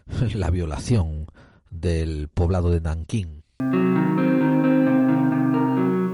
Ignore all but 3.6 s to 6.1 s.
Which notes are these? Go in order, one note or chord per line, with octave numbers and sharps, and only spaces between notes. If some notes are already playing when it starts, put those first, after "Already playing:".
Already playing: C3
F#3
D#3
C4
D#3
C4
C3
D#3
C3
A#4
F#3